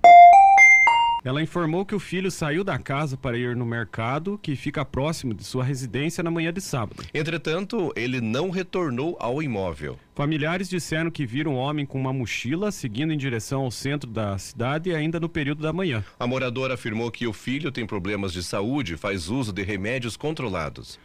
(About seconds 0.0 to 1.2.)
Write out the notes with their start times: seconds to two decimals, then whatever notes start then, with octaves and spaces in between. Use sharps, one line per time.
0.04 F5
0.33 G5
0.58 C7
0.87 A#5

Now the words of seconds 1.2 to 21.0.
Ela informou que o filho saiu da casa para ir no mercado, que fica próximo de sua residência na manhã de sábado. Entretanto, ele não retornou ao imóvel. Familiares disseram que viram um homem com uma mochila seguindo em direção ao centro da cidade ainda no período da manhã. A moradora afirmou que o filho tem problemas de saúde saúde faz uso de remédios controlados.